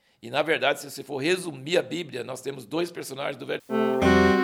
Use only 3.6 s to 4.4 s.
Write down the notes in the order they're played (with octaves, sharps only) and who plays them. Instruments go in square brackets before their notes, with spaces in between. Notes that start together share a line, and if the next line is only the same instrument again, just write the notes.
[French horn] C3 [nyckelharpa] A3
[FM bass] F2 [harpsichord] G3 [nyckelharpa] C4 F#4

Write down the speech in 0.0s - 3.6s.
E, na verdade, se você for resumir a Bíblia, nós temos dois personagens do Velho